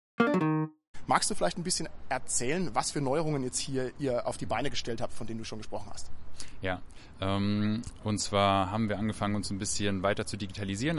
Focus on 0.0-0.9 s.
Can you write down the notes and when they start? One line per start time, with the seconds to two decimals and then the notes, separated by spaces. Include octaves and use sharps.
0.20 A#3
0.27 D4
0.34 F#3
0.41 D#3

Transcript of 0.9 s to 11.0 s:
Magst du vielleicht ein bisschen erzählen, was für Neuerungen jetzt hier ihr auf die Beine gestellt habt von denen du schon gesprochen hast. Ja, ähm, und zwar haben wir angefangen, uns ein bisschen weiter zu digitalisieren.